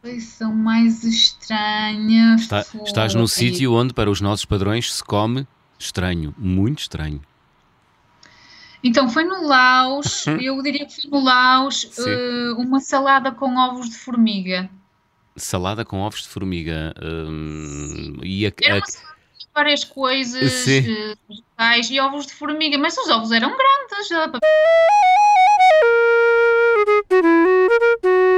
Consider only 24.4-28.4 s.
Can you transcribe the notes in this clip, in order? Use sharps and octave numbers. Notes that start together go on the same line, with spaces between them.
D#5
E5
G#5
F#5
G#5
F#5
G#5
F#5
D#5
A#4
G#4
G#4
F#4
E4
F#4
A#4
A#4
F#4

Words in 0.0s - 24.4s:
Refeição mais estranha. Está, estás no sítio onde, para os nossos padrões, se come estranho, muito estranho. Então, foi no Laos, uhum. eu diria que foi no Laos, uh, uma salada com ovos de formiga. Salada com ovos de formiga. Um, e a, a... várias coisas, uh, vegetais e ovos de formiga, mas os ovos eram grandes, dá para